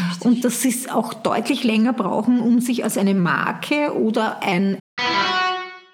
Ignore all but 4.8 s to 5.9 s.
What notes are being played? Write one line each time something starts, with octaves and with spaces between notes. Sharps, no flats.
B3
E4
G3
F#4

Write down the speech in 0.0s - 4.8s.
Richtig. und dass Sie es auch deutlich länger brauchen, um sich als eine Marke oder ein,